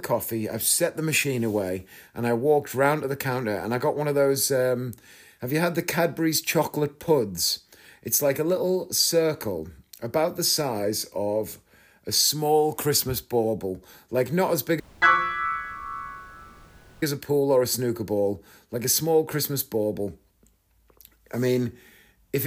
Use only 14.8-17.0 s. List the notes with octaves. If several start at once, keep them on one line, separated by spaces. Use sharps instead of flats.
C#6 D6 E6 F#6 G#6 B6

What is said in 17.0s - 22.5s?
as a pool or a snooker ball, like a small Christmas bauble. I mean, if